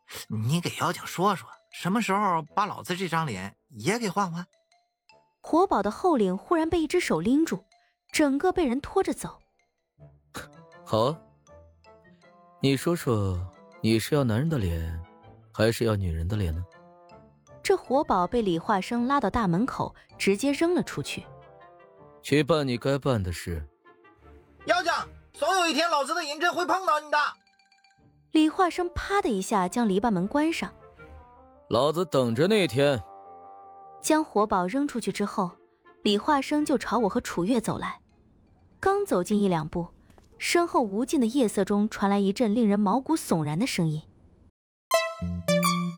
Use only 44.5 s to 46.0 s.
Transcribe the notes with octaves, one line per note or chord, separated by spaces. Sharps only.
E5 C6
F2
F3 D5
C#6 D6 D7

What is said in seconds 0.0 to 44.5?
你给妖精说说，什么时候把老子这张脸也给换换？”活宝的后领忽然被一只手拎住，整个被人拖着走。好啊，你说说。你是要男人的脸，还是要女人的脸呢？这活宝被李化生拉到大门口，直接扔了出去。去办你该办的事。妖精，总有一天老子的银针会碰到你的。李化生啪的一下将篱笆门关上。老子等着那天。将活宝扔出去之后，李化生就朝我和楚月走来。刚走近一两步。身后无尽的夜色中传来一阵令人毛骨悚然的声音